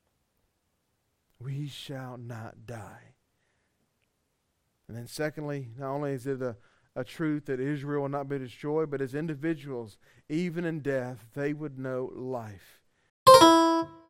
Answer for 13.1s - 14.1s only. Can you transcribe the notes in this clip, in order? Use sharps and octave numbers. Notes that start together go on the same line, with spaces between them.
C5
A#4
E4